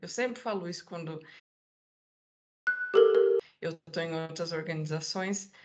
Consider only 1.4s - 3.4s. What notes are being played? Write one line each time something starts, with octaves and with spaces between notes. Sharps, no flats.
F#6
G4 A4 A#4
A#4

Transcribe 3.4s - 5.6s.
eu estou em outras organizações.